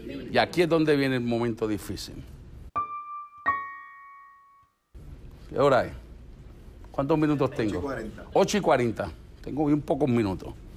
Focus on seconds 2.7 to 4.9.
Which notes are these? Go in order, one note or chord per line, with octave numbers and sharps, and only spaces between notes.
D6
C#6 A#6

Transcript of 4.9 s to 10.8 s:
¿Qué hora es? ¿Cuántos minutos tengo? 8 y 40. 8 y 40. Tengo bien pocos minutos.